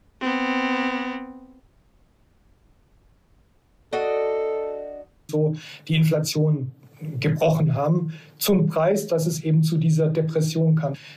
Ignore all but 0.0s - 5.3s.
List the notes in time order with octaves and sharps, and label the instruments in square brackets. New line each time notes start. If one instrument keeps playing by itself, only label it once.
[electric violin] B3 C4
[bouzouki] D4 F#4 D#5 [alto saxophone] A4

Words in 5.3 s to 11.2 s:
so die Inflation gebrochen haben, zum Preis, dass es eben zu dieser Depression kam.